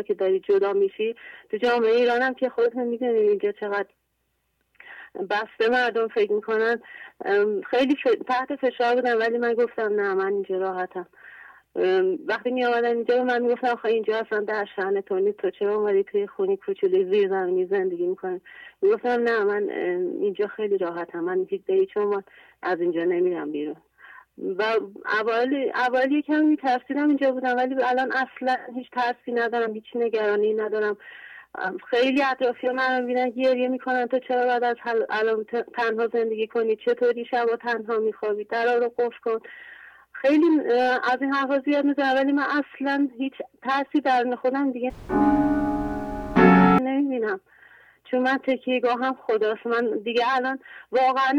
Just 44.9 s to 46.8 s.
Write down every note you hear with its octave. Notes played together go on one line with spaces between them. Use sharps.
C#3 G#3 D4 F#4
C#3 F#3 C#4 F#4 A4